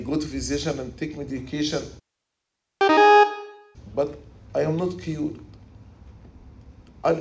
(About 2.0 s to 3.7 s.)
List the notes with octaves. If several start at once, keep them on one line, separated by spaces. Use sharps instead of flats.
G4
D#4
G#4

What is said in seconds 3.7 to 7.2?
but I am not cured. I'll